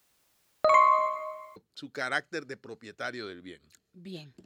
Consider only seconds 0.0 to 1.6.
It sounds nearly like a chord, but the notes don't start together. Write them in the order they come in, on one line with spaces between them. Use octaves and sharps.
D#5 C#6 C6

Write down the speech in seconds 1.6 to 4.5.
su carácter de propietario del bien. Bien.